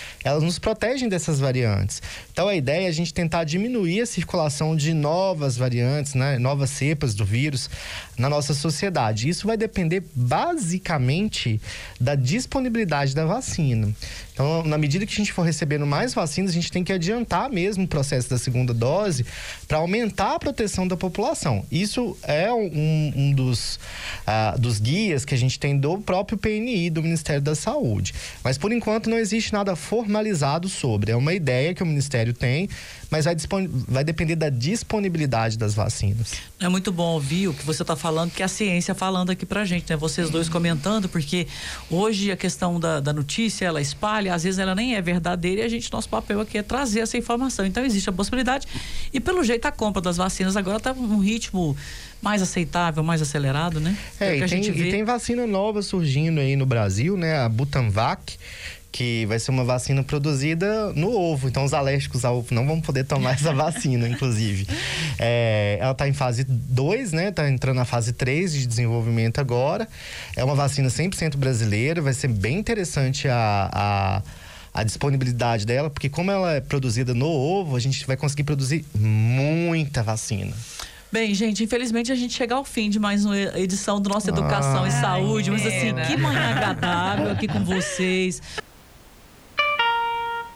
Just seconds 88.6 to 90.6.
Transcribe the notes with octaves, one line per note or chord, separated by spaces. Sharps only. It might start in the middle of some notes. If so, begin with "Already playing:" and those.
D5
A#4